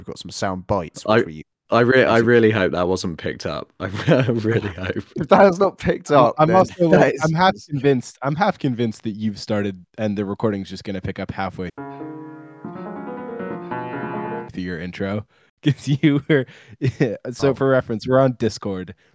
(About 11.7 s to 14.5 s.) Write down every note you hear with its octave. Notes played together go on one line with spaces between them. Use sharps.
C#3
D#3
F3
F#3
G#3
C#4
B3
B3
A#3
F#3
F3
B2
C#3
F3
G#3
G#3
A#3